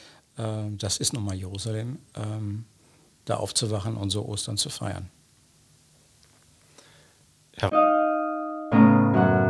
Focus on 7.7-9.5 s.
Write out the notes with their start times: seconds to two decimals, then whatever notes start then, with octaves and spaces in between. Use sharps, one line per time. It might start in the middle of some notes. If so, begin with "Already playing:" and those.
7.71 D#4 D#5 F5
8.71 A2 C#3 B3 C#4 A#5
9.14 F#2 F#5